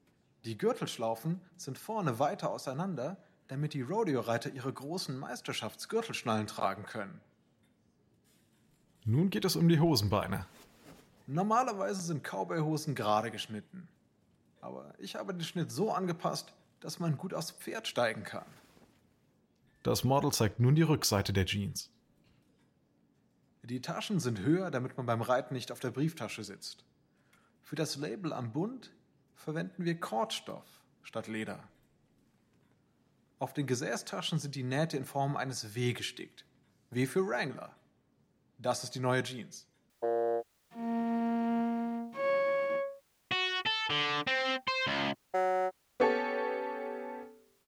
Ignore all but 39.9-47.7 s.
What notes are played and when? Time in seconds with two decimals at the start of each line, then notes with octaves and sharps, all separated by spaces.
40.02 A#2
40.75 A#3
42.16 C#5
43.32 F#4
43.67 A4
43.90 D3
44.27 C4
44.68 C5
44.87 C#2
45.34 F#3
46.00 B3 C#4 G4 A4 C#5